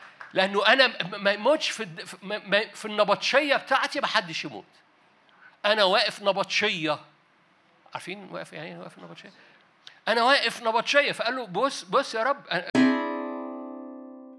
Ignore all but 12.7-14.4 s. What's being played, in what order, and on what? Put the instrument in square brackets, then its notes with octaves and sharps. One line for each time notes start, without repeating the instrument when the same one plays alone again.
[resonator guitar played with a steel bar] C4 D4 E4 G#4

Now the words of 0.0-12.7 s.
لأنه أنا ما يموتش في في النبطشية بتاعتي ما حدش يموت. أنا واقف نبطشية. عارفين واقف يعني واقف نبطشية؟ أنا واقف نبطشيه فقال له بص بص يا رب